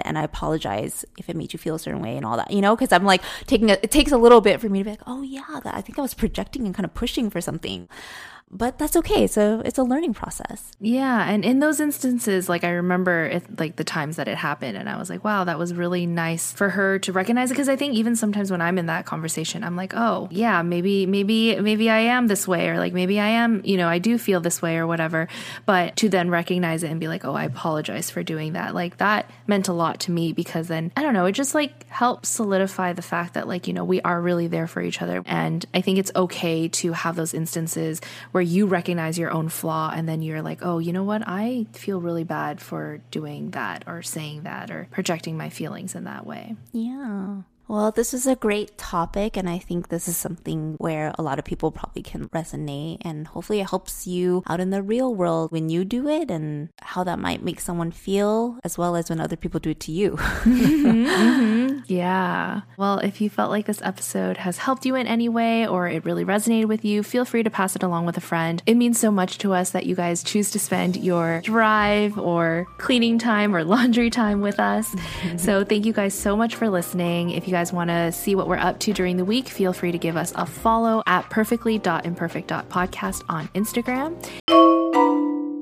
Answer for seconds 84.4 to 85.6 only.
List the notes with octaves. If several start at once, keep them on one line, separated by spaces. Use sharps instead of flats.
E4 C5 D#5 E5 C#6
D4 B4 F#5 A#5 B5